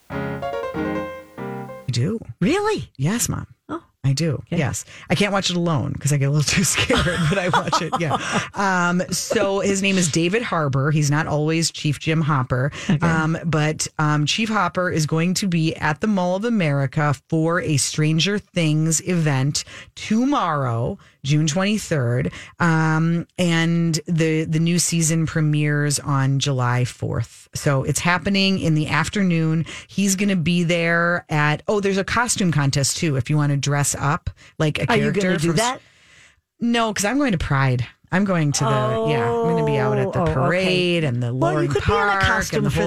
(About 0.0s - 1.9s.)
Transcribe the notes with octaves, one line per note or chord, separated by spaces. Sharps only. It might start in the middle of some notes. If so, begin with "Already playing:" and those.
F2 C#3 G#3
C#5 F5
A#4 C#5
C5
F2 D#3 G#3 A#4
C5
C5
C3 G3 A#3
C5